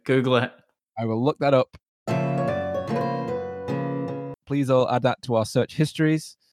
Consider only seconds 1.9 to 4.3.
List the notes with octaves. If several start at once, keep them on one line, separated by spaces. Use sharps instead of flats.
C#3 F3 A#3 E5
C#5
F#2 D5
C#5
C#3 F3 A#3
B4
C5
F#2 B4
C#3 F3 A#3
C#3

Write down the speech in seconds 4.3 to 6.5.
Please all add that to our search histories.